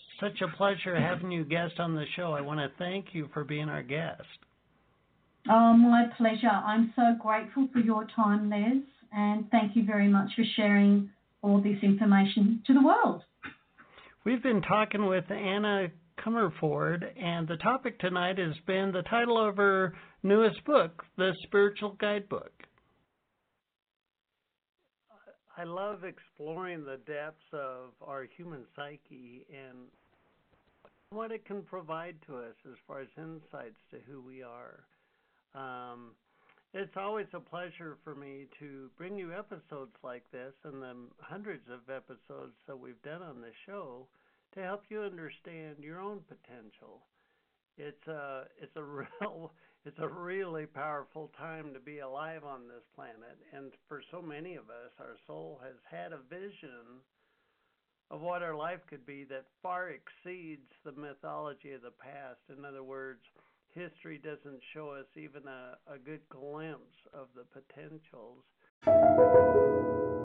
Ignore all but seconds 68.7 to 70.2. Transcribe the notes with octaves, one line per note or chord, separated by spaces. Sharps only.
E5
F5
B4
B4
G#4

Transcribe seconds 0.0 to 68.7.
such a pleasure having you guest on the show. I want to thank you for being our guest. Oh, my pleasure. I'm so grateful for your time, Les, and thank you very much for sharing all this information to the world. We've been talking with Anna Comerford, and the topic tonight has been the title of her newest book, The Spiritual Guidebook. I love exploring the depths of our human psyche and what it can provide to us as far as insights to who we are. Um, it's always a pleasure for me to bring you episodes like this and the hundreds of episodes that we've done on the show to help you understand your own potential. It's a it's a real it's a really powerful time to be alive on this planet and for so many of us our soul has had a vision of what our life could be that far exceeds the mythology of the past. In other words, history doesn't show us even a, a good glimpse of the potentials